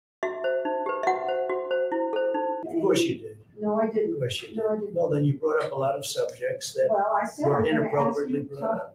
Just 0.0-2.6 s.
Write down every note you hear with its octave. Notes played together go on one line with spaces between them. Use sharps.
F#4 E5
C5
D#4
G4 B4
E5
F#4 F#5
C5
F#4
C5
E4
A4 C5
D#4